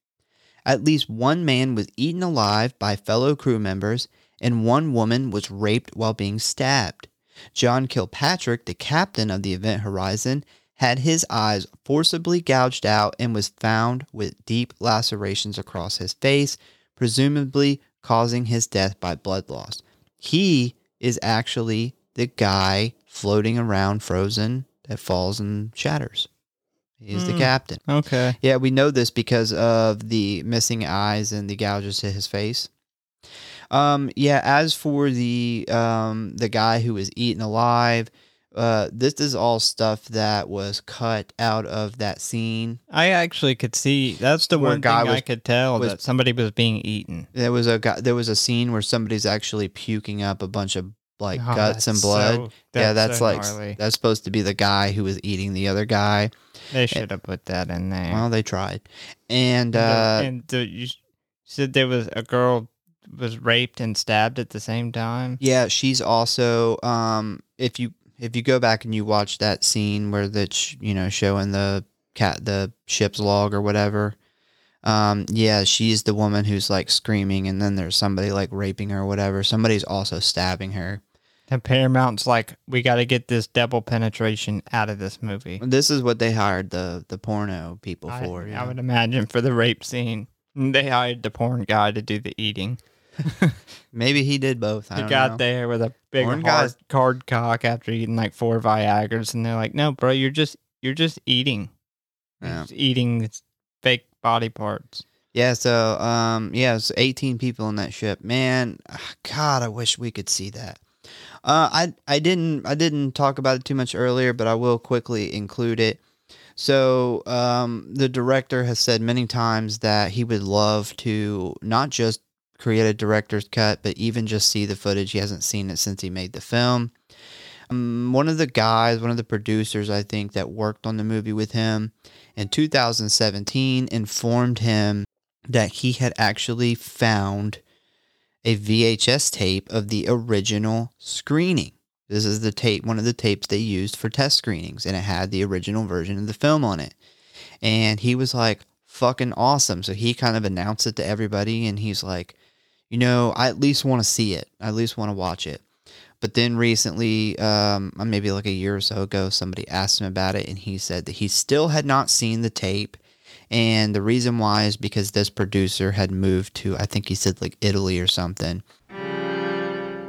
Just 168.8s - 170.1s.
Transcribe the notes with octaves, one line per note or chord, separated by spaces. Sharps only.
C#3 F3 G3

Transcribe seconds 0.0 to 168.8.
At least one man was eaten alive by fellow crew members, and one woman was raped while being stabbed. John Kilpatrick, the captain of the Event Horizon, had his eyes forcibly gouged out and was found with deep lacerations across his face, presumably causing his death by blood loss. He is actually the guy floating around frozen that falls and shatters. He's the Hmm. captain. Okay. Yeah, we know this because of the missing eyes and the gouges to his face. Um, yeah, as for the um the guy who was eaten alive, uh, this is all stuff that was cut out of that scene. I actually could see that's the one guy thing I could tell was- that somebody was being eaten. There was a guy, there was a scene where somebody's actually puking up a bunch of like Oh, guts and blood. so- yeah, that's so like gnarly. that's supposed to be the guy who was eating the other guy. They should have put that in there. Well, they tried, and And, uh, and the, you said there was a girl was raped and stabbed at the same time. Yeah, she's also um if you if you go back and you watch that scene where that's you know showing the cat the ship's log or whatever. Um yeah, she's the woman who's like screaming and then there's somebody like raping her or whatever. Somebody's also stabbing her. And Paramount's like, we got to get this double penetration out of this movie. This is what they hired the the porno people I, for. you I would imagine for the rape scene, they hired the porn guy to do the eating. Maybe he did both. I He got know. there with a big Porn hard cock after eating like four Viagra's, and they're like, "No, bro, you're just you're just eating, You're Yeah. just eating fake body parts." Yeah, so um yeah, it's 18 people on that ship. Man, ah, god, I wish we could see that. Uh I I didn't I didn't talk about it too much earlier, but I will quickly include it. So, um the director has said many times that he would love to not just create a director's cut, but even just see the footage. He hasn't seen it since he made the film. Um, one of the guys, one of the producers, I think, that worked on the movie with him in 2017 informed him that he had actually found a VHS tape of the original screening. This is the tape, one of the tapes they used for test screenings, and it had the original version of the film on it. And he was like, fucking awesome. So he kind of announced it to everybody, and he's like, you know, I at least want to see it. I at least want to watch it. But then recently, um, maybe like a year or so ago, somebody asked him about it, and he said that he still had not seen the tape. And the reason why is because this producer had moved to, I think he said like Italy or something,